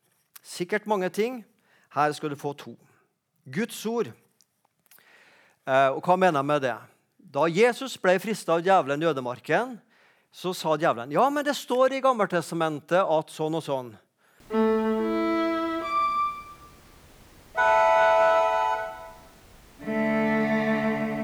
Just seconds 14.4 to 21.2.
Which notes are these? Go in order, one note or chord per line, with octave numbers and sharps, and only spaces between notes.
A3
E4
D6
A4 B4 E5 F#5
D3 A3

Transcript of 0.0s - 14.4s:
Sikkert mange ting. Her skal du få to. Guds ord. Eh, og hva mener jeg med det? Da Jesus ble frista av djevelen i ødemarken, så sa djevelen ja, men det står i Gammeltestamentet at sånn og sånn.